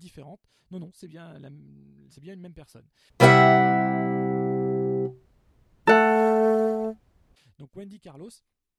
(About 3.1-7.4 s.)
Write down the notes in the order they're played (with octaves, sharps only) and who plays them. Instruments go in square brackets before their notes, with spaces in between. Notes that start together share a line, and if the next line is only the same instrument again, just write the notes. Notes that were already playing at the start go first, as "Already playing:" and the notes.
[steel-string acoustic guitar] C3 G3 E4 B4 E5 F#5
[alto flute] A3 [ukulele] A4 F#5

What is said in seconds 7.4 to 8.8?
Donc Wendy Carlos,